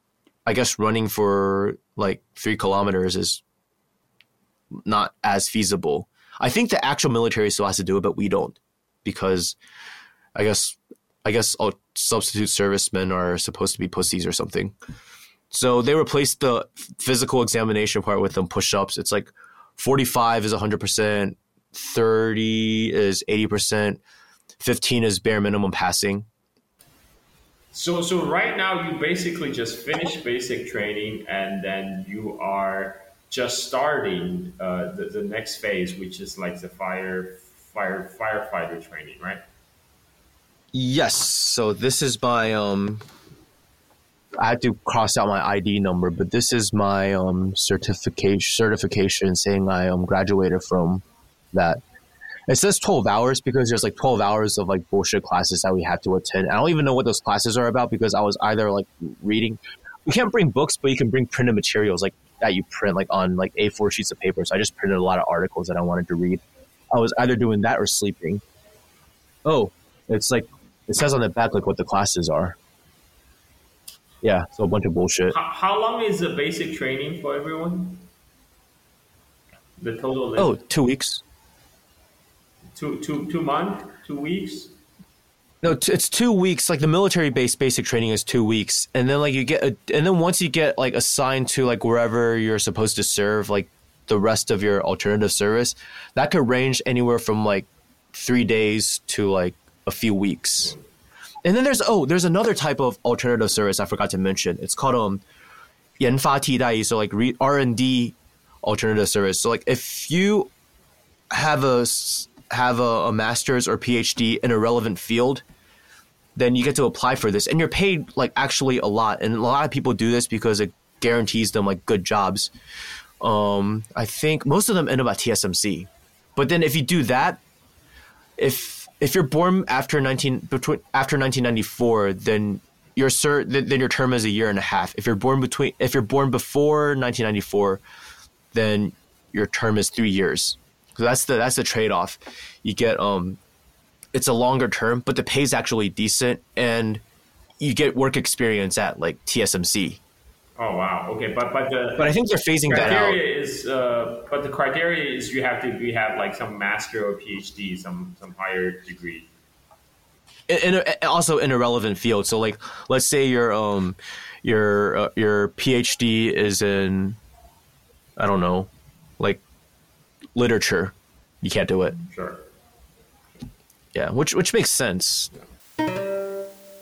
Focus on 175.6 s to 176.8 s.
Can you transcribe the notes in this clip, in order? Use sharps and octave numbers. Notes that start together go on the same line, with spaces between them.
D#4
F#3
G3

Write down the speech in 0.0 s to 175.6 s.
I guess running for like three kilometers is not as feasible. I think the actual military still has to do it, but we don't because I guess I guess oh, substitute servicemen are supposed to be pussies or something. So they replaced the physical examination part with them push ups. It's like 45 is 100%, 30 is 80%, 15 is bare minimum passing. So, so right now you basically just finished basic training and then you are just starting uh, the, the next phase, which is like the fire, fire, firefighter training, right? Yes. So this is my um. I had to cross out my ID number, but this is my um certification certification saying I um graduated from that. It says twelve hours because there's like twelve hours of like bullshit classes that we had to attend. I don't even know what those classes are about because I was either like reading. You can't bring books, but you can bring printed materials like that you print like on like A4 sheets of paper. So I just printed a lot of articles that I wanted to read. I was either doing that or sleeping. Oh, it's like it says on the back like what the classes are. Yeah, so a bunch of bullshit. How, how long is the basic training for everyone? The total. Length? Oh, two weeks. Two two two months, two weeks. No, it's two weeks. Like the military-based basic training is two weeks, and then like you get, a, and then once you get like assigned to like wherever you're supposed to serve, like the rest of your alternative service, that could range anywhere from like three days to like a few weeks. And then there's oh, there's another type of alternative service I forgot to mention. It's called um 研发替代役, so like R and D alternative service. So like if you have a have a, a master's or PhD in a relevant field, then you get to apply for this, and you're paid like actually a lot. And a lot of people do this because it guarantees them like good jobs. Um, I think most of them end up at TSMC. But then if you do that, if if you're born after 19 between after 1994, then your sir then your term is a year and a half. If you're born between if you're born before 1994, then your term is three years. So that's the that's the trade off. You get um, it's a longer term, but the pay is actually decent, and you get work experience at like TSMC. Oh wow. Okay, but but the but I think they're phasing that out. Criteria is, uh, but the criteria is you have to be have like some master or PhD, some some higher degree. In, in a, also in a relevant field. So like, let's say your um your uh, your PhD is in I don't know, like literature. You can't do it. Sure. Yeah, which which makes sense.